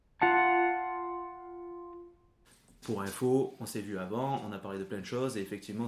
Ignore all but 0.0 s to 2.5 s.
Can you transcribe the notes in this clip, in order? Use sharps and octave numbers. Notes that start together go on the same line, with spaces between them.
F4 F#5 A5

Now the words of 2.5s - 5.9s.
pour info, on s'est vu avant, on a parlé de plein de choses et effectivement,